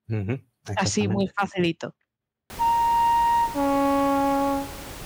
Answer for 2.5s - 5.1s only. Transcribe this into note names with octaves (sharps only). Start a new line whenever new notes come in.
A#5
C#4